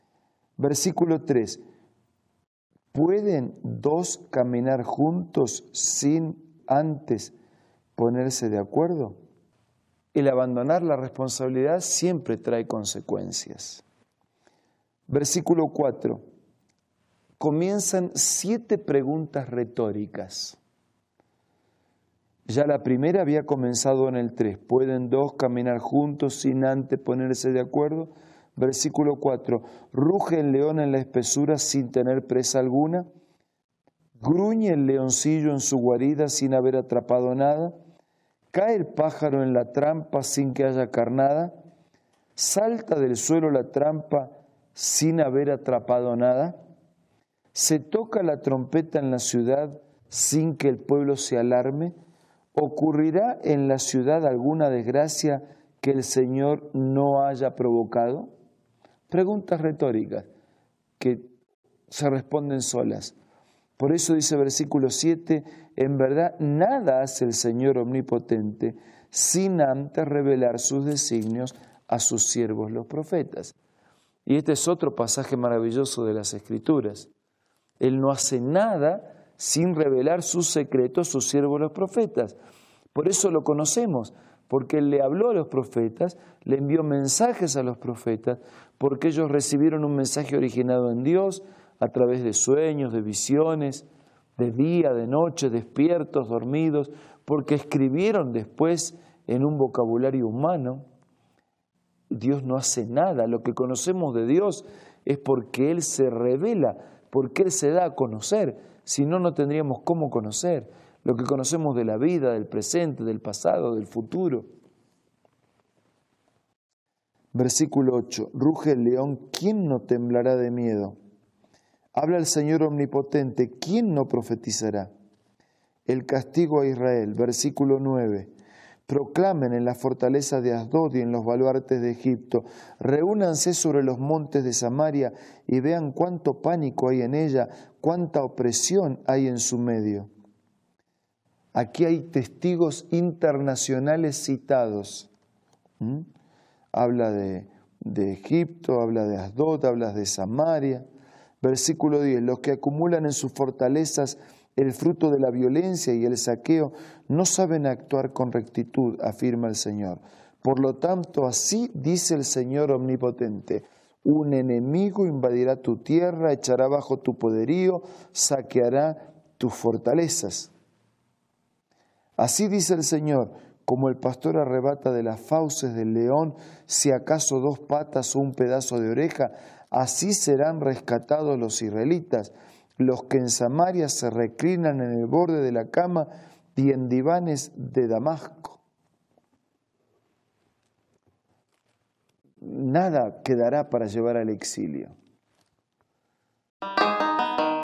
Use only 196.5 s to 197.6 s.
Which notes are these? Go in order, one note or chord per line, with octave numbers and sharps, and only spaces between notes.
G3
G4
G#3 G#4
D#4
B3
D#3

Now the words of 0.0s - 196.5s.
Versículo 3. ¿Pueden dos caminar juntos sin antes ponerse de acuerdo? El abandonar la responsabilidad siempre trae consecuencias. Versículo 4. Comienzan siete preguntas retóricas. Ya la primera había comenzado en el 3. ¿Pueden dos caminar juntos sin antes ponerse de acuerdo? Versículo 4. Ruge el león en la espesura sin tener presa alguna. Gruñe el leoncillo en su guarida sin haber atrapado nada. Cae el pájaro en la trampa sin que haya carnada. Salta del suelo la trampa sin haber atrapado nada. Se toca la trompeta en la ciudad sin que el pueblo se alarme. ¿Ocurrirá en la ciudad alguna desgracia que el Señor no haya provocado? Preguntas retóricas que se responden solas. Por eso dice versículo 7, en verdad nada hace el Señor omnipotente sin antes revelar sus designios a sus siervos los profetas. Y este es otro pasaje maravilloso de las Escrituras. Él no hace nada sin revelar sus secretos a sus siervos los profetas. Por eso lo conocemos, porque le habló a los profetas, le envió mensajes a los profetas, porque ellos recibieron un mensaje originado en Dios a través de sueños, de visiones, de día, de noche, despiertos, dormidos, porque escribieron después en un vocabulario humano. Dios no hace nada, lo que conocemos de Dios es porque Él se revela, porque Él se da a conocer, si no, no tendríamos cómo conocer lo que conocemos de la vida, del presente, del pasado, del futuro. Versículo 8. Ruge el león, ¿quién no temblará de miedo? Habla el Señor omnipotente, ¿quién no profetizará? El castigo a Israel. Versículo 9. Proclamen en la fortaleza de Asdod y en los baluartes de Egipto. Reúnanse sobre los montes de Samaria y vean cuánto pánico hay en ella, cuánta opresión hay en su medio. Aquí hay testigos internacionales citados. Habla de, de, Egipto, habla de Asdod, habla de Samaria. Versículo 10. Los que acumulan en sus fortalezas el fruto de la violencia y el saqueo no saben actuar con rectitud, afirma el Señor. Por lo tanto, así dice el Señor omnipotente. Un enemigo invadirá tu tierra, echará bajo tu poderío, saqueará tus fortalezas. Así dice el Señor, como el pastor arrebata de las fauces del león, si acaso dos patas o un pedazo de oreja, así serán rescatados los israelitas. los que en Samaria se reclinan en el borde de la cama y en divanes de Damasco. Nada quedará para llevar al exilio.